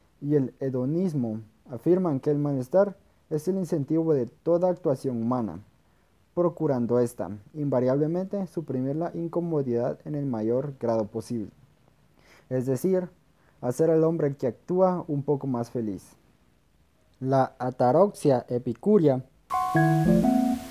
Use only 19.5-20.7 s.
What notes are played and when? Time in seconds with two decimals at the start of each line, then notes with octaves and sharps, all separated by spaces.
19.51 F#5 C6 C#6
19.75 D#3 E4 E5 F#5 G#6
20.04 G1 F3 A3 F4 D5
20.22 G#3 A#3 C4 E5 F#5